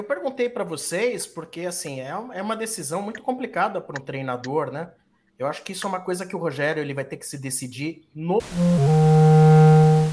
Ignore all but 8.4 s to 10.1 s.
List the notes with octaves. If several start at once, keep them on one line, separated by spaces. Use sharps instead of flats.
F3
C#3
D#3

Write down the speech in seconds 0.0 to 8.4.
perguntei para vocês porque assim é, é uma decisão muito complicada para um treinador, né? Eu acho que isso é uma coisa que o Rogério ele vai ter que se decidir no